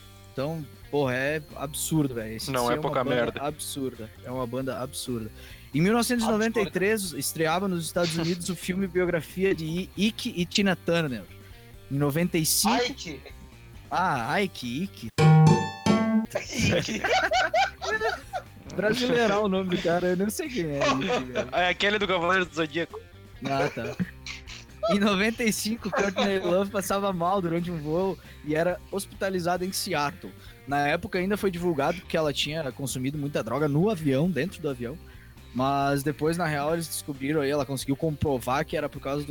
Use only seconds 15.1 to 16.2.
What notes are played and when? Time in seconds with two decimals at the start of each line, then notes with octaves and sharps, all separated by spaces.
15.18 D#3
15.47 A5
15.86 A3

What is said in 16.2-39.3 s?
Tá Brasileirão o nome do cara, eu não sei quem é. Ike, é aquele do Cavaleiro do Zodíaco. Ah, tá. Em 95, Courtney Love passava mal durante um voo e era hospitalizada em Seattle. Na época ainda foi divulgado que ela tinha consumido muita droga no avião, dentro do avião. Mas depois, na real, eles descobriram aí, ela conseguiu comprovar que era por causa de